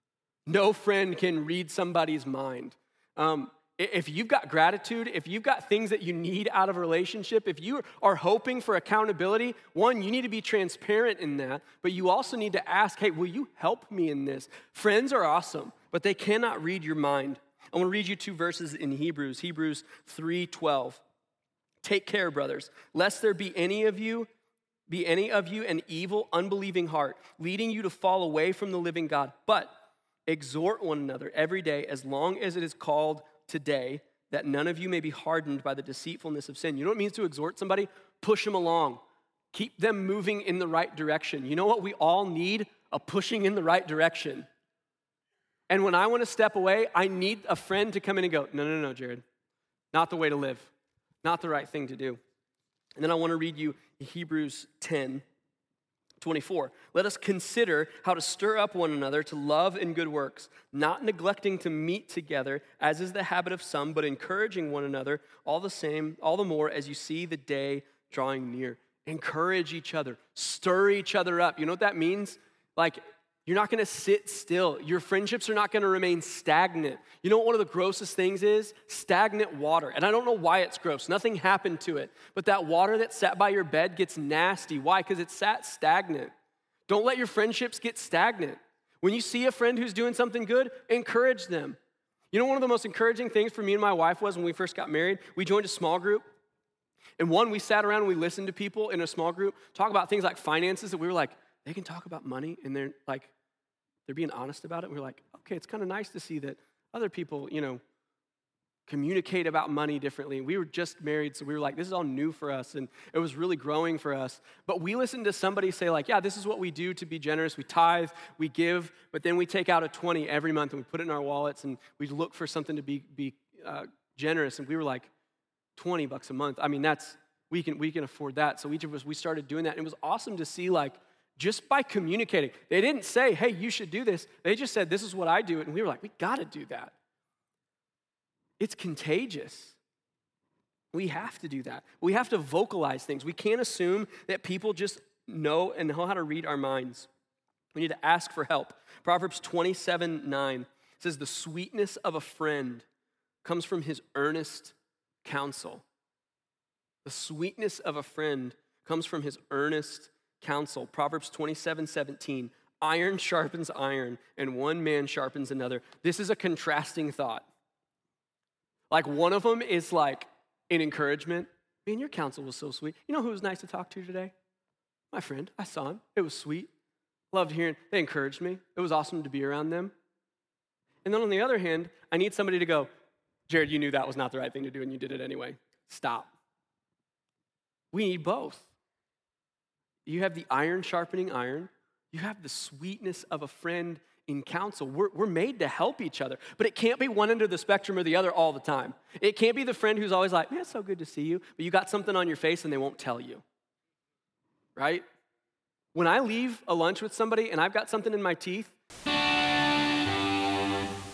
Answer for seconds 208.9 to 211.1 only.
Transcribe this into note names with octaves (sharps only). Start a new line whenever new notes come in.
D4 F#4
G2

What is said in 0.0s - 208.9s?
No friend can read somebody's mind. Um, if you've got gratitude, if you've got things that you need out of a relationship, if you are hoping for accountability, one, you need to be transparent in that, but you also need to ask, hey, will you help me in this? Friends are awesome, but they cannot read your mind. I want to read you two verses in Hebrews, Hebrews 3:12. Take care, brothers, lest there be any of you be any of you an evil, unbelieving heart, leading you to fall away from the living God. But exhort one another every day as long as it is called today that none of you may be hardened by the deceitfulness of sin. You know what it means to exhort somebody? Push them along. Keep them moving in the right direction. You know what we all need? A pushing in the right direction. And when I want to step away, I need a friend to come in and go, no, no, no, Jared, not the way to live, not the right thing to do. And then I want to read you Hebrews 10, 24. Let us consider how to stir up one another to love and good works, not neglecting to meet together, as is the habit of some, but encouraging one another, all the same, all the more as you see the day drawing near. Encourage each other, stir each other up. You know what that means? Like, You're not gonna sit still. Your friendships are not gonna remain stagnant. You know what one of the grossest things is? Stagnant water. And I don't know why it's gross. Nothing happened to it. But that water that sat by your bed gets nasty. Why? Because it sat stagnant. Don't let your friendships get stagnant. When you see a friend who's doing something good, encourage them. You know, one of the most encouraging things for me and my wife was when we first got married, we joined a small group. And one, we sat around and we listened to people in a small group talk about things like finances that we were like, they can talk about money and they're like, they're being honest about it. We're like, okay, it's kind of nice to see that other people, you know, communicate about money differently. We were just married, so we were like, this is all new for us, and it was really growing for us. But we listened to somebody say, like, yeah, this is what we do to be generous. We tithe, we give, but then we take out a 20 every month and we put it in our wallets and we look for something to be, be uh, generous. And we were like, 20 bucks a month. I mean, that's, we can, we can afford that. So each of us, we started doing that. And it was awesome to see, like, just by communicating. They didn't say, hey, you should do this. They just said, this is what I do. And we were like, we got to do that. It's contagious. We have to do that. We have to vocalize things. We can't assume that people just know and know how to read our minds. We need to ask for help. Proverbs 27 9 says, The sweetness of a friend comes from his earnest counsel. The sweetness of a friend comes from his earnest counsel. Proverbs 27 17. Iron sharpens iron, and one man sharpens another. This is a contrasting thought. Like one of them is like an encouragement. Man, your counsel was so sweet. You know who was nice to talk to today? My friend. I saw him. It was sweet. Loved hearing. They encouraged me. It was awesome to be around them. And then on the other hand, I need somebody to go, Jared, you knew that was not the right thing to do and you did it anyway. Stop. We need both. You have the iron sharpening iron, you have the sweetness of a friend in counsel. We're, we're made to help each other, but it can't be one end of the spectrum or the other all the time. It can't be the friend who's always like, man, it's so good to see you, but you got something on your face and they won't tell you. Right? When I leave a lunch with somebody and I've got something in my teeth,